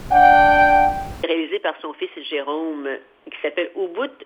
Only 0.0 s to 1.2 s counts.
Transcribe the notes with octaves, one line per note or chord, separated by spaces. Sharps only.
D4 F#5 G5